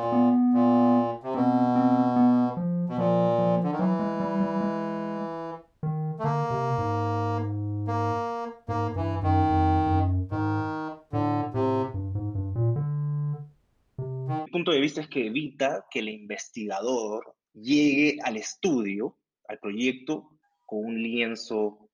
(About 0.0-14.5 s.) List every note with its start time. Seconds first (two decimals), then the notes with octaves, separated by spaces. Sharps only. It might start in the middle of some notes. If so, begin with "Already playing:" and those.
Already playing: A#2
0.12 B3
0.54 A#2
1.23 C3
1.34 B2 C4
1.75 C4
2.16 B3
2.57 F3
2.89 B2
2.98 A#2 F3
3.38 F3
3.63 D3
3.72 D#3
3.79 E3 F#3
3.99 G#3
4.20 G3
4.40 G3
4.61 G#3
5.83 D#3
6.19 A3
6.23 D3 A#3
6.51 C3
6.78 G#2
7.87 A#3
8.68 G#2 A#3
8.96 G2 E3
9.22 F#2 D#3
9.50 F2
9.86 F2
9.91 F#2
10.31 G#2 D#3
11.12 A2 D3
11.54 A2 C3
11.94 G2
12.15 G#2
12.35 G2
12.55 A#2
12.76 D3
13.98 C3
14.28 D#3